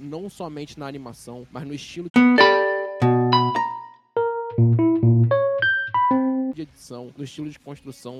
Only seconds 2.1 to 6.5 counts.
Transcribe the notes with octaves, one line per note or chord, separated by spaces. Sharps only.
B3
G4 A4 D5 B5
B2
B5
A#5
A#4
A#2
E4
A#2
C#5
G6
B5
C4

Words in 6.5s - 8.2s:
de edição, no estilo de construção,